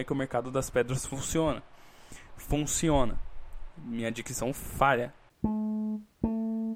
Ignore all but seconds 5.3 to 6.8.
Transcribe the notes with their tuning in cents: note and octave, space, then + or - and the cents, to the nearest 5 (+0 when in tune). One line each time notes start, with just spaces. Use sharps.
A3 -40
A3 +25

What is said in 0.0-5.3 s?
que o mercado das pedras funciona. Funciona. Minha dicção falha.